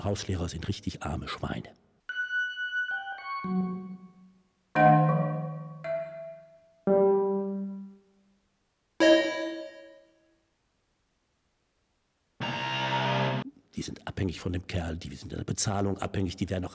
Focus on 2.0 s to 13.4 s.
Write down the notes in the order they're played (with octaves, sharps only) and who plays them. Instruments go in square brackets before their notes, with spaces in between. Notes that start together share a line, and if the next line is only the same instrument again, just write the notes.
[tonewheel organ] F#6
G5
C#6
F#3
[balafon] D#3 A3 D4 C5 D#5 F#5
F3
E5
[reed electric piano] G3
[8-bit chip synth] E4 C#5 D#5
[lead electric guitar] C2 A#5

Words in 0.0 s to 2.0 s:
Hauslehrer sind richtig arme Schweine.